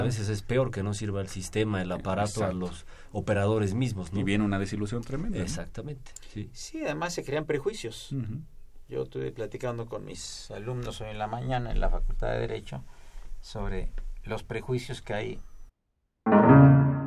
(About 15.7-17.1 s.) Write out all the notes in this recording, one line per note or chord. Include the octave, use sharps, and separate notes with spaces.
A2
G#2
A#2
E2
C#3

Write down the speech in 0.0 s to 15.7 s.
a veces es peor que no sirva el sistema, el aparato Exacto. a los operadores mismos. ¿no? Y viene una desilusión tremenda. Exactamente. ¿no? Sí. sí, además se crean prejuicios. Uh -huh. Yo estuve platicando con mis alumnos hoy en la mañana en la Facultad de Derecho sobre los prejuicios que hay